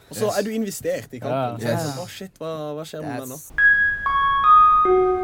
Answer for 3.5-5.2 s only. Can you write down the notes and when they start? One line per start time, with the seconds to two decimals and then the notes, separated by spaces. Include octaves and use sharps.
3.58 G#6
4.06 C#6
4.44 D#6
4.85 F#4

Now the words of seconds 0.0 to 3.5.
Og så er du investert i kampen. Ja. Så Yes. Å, shit, hva, hva skjer med meg nå?